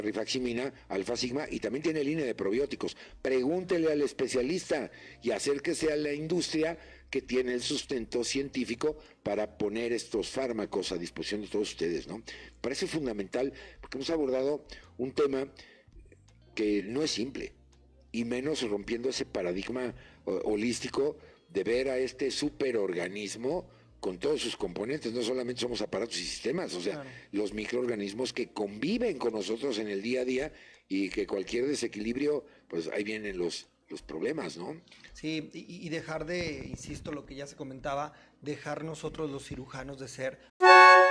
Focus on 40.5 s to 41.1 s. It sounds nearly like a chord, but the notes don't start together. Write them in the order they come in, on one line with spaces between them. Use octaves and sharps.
F#4 A5 C#5